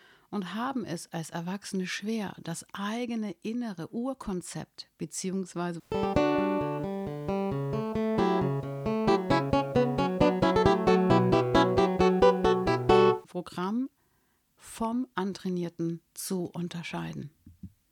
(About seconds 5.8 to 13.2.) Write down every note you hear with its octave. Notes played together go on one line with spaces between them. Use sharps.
G3 A4
G4
D3 D4 F#4
G3
D3
G3
D3
G3
C#3
A3
A3
F#3 E4 G4
C#3
C#3
A3
F#3 E4 G4
C#3 C#4 E4
C#3 C#4
C#3 B3
F#3 C#4
F#3 B3 D4
F#3 C#4 E4
A4
A3 E4 G4
F#3 F#4 A4
B2 E4 G4
B2 E4 G4
F#3 C#4 E4
F#3 E4 G4
F#3 F#4 A4
F#3 G4 B4
B2 F#4 A4
B2 E4 G4
G3 F#4 A4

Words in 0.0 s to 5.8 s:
und haben es als Erwachsene schwer, das eigene innere Urkonzept bzw.